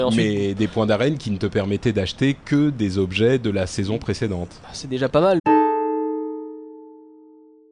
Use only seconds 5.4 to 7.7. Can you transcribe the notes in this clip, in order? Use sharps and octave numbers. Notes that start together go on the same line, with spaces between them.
D#4 G#4 A4 A5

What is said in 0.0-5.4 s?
Et ensuite, mais des points d'arène qui ne te permettaient d'acheter que des objets de la saison précédente. bah, c'est déjà pas mal.